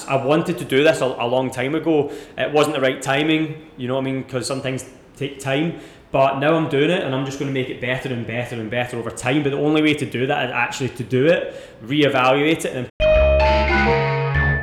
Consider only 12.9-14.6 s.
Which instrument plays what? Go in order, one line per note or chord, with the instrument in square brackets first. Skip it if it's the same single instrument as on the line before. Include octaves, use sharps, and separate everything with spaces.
[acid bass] G1 [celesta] D#5 D#7 G7
[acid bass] C#2
[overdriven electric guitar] E4 A5
[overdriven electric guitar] G#3 F4 [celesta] G5 B5 F#6
[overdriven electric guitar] C#3 [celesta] A#4 E5 A#5
[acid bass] D2 [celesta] A6